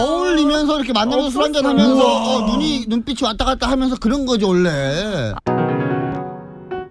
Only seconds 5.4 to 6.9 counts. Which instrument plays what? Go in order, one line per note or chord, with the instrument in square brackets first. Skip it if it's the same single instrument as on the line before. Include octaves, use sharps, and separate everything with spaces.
[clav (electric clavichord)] B2 B3 D#4 G#4 [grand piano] F#3
[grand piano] D#3
C#3
C#4
F#4
F#4
[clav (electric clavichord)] F#3 B3 G#4
[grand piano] F#4